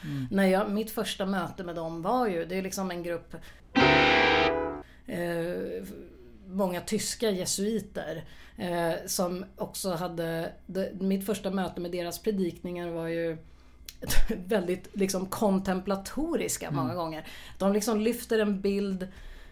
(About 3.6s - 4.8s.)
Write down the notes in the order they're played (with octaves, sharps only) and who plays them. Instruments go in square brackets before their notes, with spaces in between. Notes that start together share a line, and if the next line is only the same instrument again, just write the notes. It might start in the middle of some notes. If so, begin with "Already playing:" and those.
[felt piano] D2 C4 [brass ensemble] E4 G#4 B4 [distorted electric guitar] G4 A#4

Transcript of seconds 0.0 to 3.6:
Mm. När jag, mitt första möte med dem var ju, det är liksom en grupp